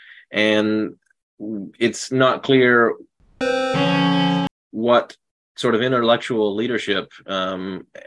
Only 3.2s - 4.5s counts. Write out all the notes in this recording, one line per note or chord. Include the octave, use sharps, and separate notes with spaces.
C4 B4 C5
D3 F3 C#4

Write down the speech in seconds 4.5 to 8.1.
what sort of intellectual leadership um,